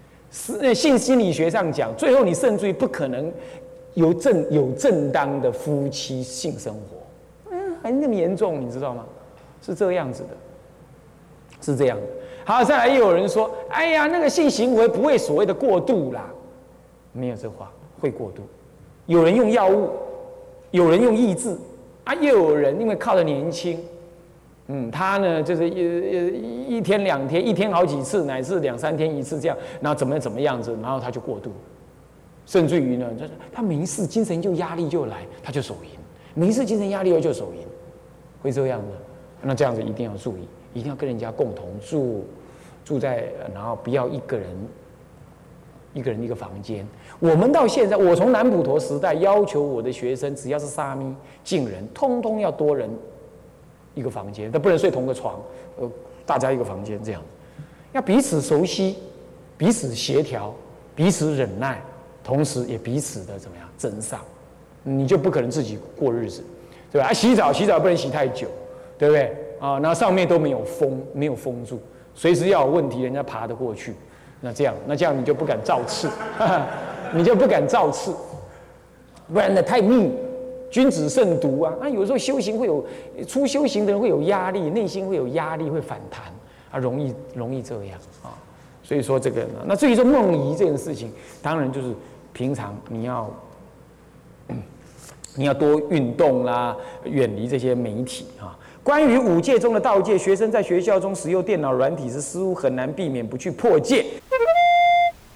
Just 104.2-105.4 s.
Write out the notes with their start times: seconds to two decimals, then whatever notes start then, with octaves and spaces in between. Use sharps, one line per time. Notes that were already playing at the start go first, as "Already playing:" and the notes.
104.31 C5
104.39 A#4
104.46 E5
104.54 F5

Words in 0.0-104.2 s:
是性心理学上讲，最后你甚至于不可能。有正有正当的夫妻性生活，嗯，还那么严重，你知道吗？是这样子的，是这样的。好，再来又有人说，哎呀，那个性行为不会所谓的过度啦，没有这话，会过度。有人用药物，有人用抑制，啊，又有人因为靠着年轻，嗯，他呢就是一一天两天，一天好几次，乃至两三天一次这样，然后怎么怎么样子，然后他就过度。甚至于呢，就是他没事，精神就压力就来，他就手淫；没事，精神压力又就手淫，会这样的。那这样子一定要注意，一定要跟人家共同住，住在然后不要一个人，一个人一个房间。我们到现在，我从南普陀时代要求我的学生，只要是沙弥、净人，通通要多人一个房间，他不能睡同个床，呃，大家一个房间这样，要彼此熟悉，彼此协调，彼此忍耐。同时也彼此的怎么样增上，你就不可能自己过日子，对吧？啊，洗澡洗澡不能洗太久，对不对？啊，那上面都没有封，没有封住，随时要有问题，人家爬得过去。那这样，那这样你就不敢造次，你就不敢造次，不然呢太密，君子慎独啊。那有时候修行会有初修行的人会有压力，内心会有压力，会反弹啊，容易容易这样啊。所以说这个，那至于说梦遗这件事情，当然就是。平常你要，你要多运动啦，远离这些媒体啊。关于五戒中的道戒，学生在学校中使用电脑软体时，似乎很难避免不去破戒。